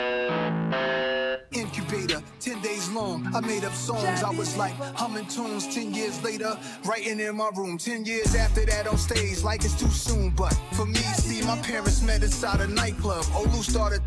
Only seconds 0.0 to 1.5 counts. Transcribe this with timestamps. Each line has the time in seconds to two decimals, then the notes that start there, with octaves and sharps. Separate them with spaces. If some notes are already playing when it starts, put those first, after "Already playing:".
Already playing: B4 D#5
0.29 A2 E3
0.72 C5 E5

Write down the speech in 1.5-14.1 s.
incubator, 10 days long. I made up songs, I was like humming tunes 10 years later, writing in my room. 10 years after that on stage, like it's too soon. But for me, see, my parents met inside a nightclub. Olu started